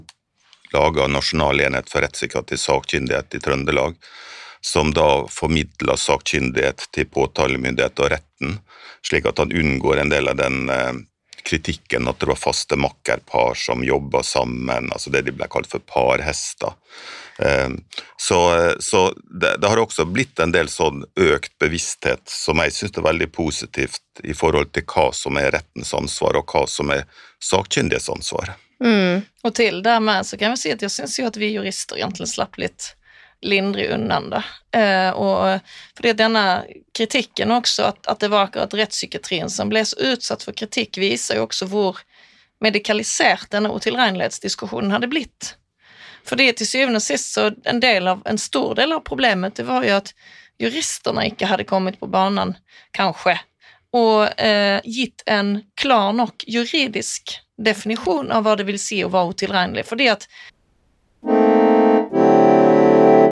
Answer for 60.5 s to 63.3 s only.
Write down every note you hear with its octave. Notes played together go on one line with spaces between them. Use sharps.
A3 A#3 C4 D#4
D3 F#3 A3 C4 E4 G4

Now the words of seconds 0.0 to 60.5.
opp laga Nasjonal enhet for rettssikkerhet i sakkyndighet i Trøndelag, som da formidler sakkyndighet til påtalemyndighet og retten, slik at han unngår en del av den eh, kritikken at det var faste makkerpar som jobba sammen, altså det de ble kalt for parhester. Eh, Så, så det, det har også blitt en del sånn økt bevissthet som jeg syns er veldig positivt i forhold til hva som er rettens ansvar, og hva som er sakkyndiges ansvar. Mm. Og til det med så kan vi si at jeg syns jo at vi jurister egentlig slapp litt lindrig undan det. Eh, fordi denne kritikken også, at, at det var akkurat rettspsykiatrien som ble så utsatt for kritikk, viser jo også hvor medikalisert denne utilregnelighetsdiskusjonen hadde blitt. Fordi til syvende og sist så en, del av, en stor del av problemet det var jo at juristene ikke hadde kommet på banen, kanskje, og eh, gitt en klar nok juridisk definisjon av hva det vil si å være utilregnelig. Fordi at